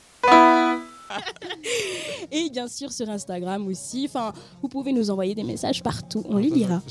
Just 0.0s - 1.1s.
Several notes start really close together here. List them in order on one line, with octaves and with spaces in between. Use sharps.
B4 B3 E4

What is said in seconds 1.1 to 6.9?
Et bien sûr sur Instagram aussi. Enfin, vous pouvez nous envoyer des messages partout, on les lira.